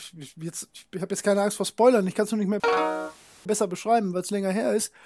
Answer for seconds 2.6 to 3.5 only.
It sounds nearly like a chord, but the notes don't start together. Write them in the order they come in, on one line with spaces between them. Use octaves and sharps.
A#4 F#4 F#3 D#4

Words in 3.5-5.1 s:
besser beschreiben, weil es länger her ist.